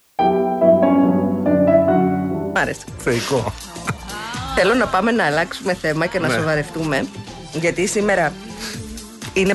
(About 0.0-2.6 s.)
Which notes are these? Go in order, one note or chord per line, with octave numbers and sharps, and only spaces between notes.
F#3 B3 E4 G4 A4 G5
G2 F#3 B3 E4 F#4 E5
C#4 C#5
G2 F#3 B3 F#4
F#2 D3 F#3 D4 D5
E4 E5
F#2 D3 F#3 F#4 F#5
E3 G3 D4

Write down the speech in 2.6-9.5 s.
άρεσε. Θεϊκό. Θέλω να πάμε να αλλάξουμε θέμα και να Ναι. σοβαρευτούμε. Γιατί σήμερα είναι